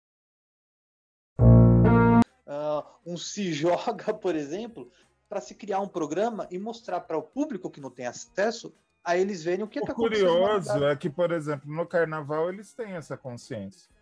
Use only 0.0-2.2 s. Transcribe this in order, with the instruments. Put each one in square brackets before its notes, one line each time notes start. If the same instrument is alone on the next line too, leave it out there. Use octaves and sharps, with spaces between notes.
[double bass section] A#1
A#3